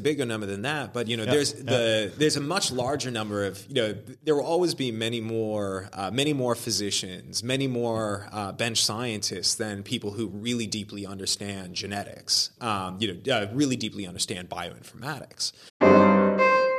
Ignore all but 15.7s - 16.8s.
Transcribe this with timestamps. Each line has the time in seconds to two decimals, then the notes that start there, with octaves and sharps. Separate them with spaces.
15.81 G2 F#3 C4 D#4 C5
16.39 C5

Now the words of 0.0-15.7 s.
bigger number than that, but you know, yeah. there's yeah. the there's a much larger number of you know, there will always be many more uh, many more physicians, many more uh, bench scientists than people who really deeply understand genetics, um, you know, uh, really deeply understand bioinformatics.